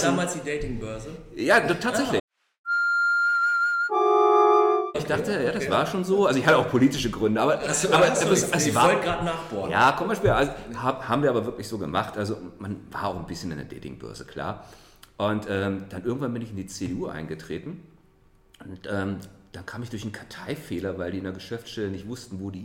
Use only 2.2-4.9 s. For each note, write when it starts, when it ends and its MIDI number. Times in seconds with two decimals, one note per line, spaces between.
2.67 3.90 89
3.91 4.87 65
3.91 4.87 66
3.91 4.87 68
3.91 4.88 86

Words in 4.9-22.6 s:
Ah, okay. Ich dachte, ja, das okay. war schon so. Also ich hatte auch politische Gründe, aber, Achso, aber also, es, also ich wollte gerade nachbohren. Ja, komm mal später. Also, haben wir aber wirklich so gemacht. Also man war auch ein bisschen in der Datingbörse, klar. Und ähm, dann irgendwann bin ich in die CDU eingetreten. Und ähm, dann kam ich durch einen Karteifehler, weil die in der Geschäftsstelle nicht wussten, wo die